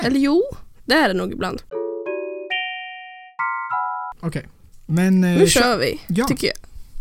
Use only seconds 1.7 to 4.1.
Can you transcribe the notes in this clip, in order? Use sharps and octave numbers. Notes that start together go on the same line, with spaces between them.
F4 G#4 A4 C#5
E4 F#4 G4 D5 D#7
F#5 A#6 D7 D#7 F7 G7
A#5 C6 D6 F6 B6 C#7
F#5 G#5 B5 E6 F6